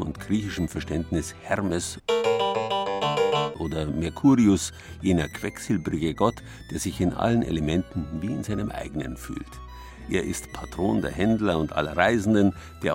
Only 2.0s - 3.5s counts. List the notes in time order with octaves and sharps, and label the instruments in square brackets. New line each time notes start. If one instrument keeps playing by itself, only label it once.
[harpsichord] A3 A#4
A2 A#4
G3
A2
G3
G2
D3 A3
G2 A#4
D3 A3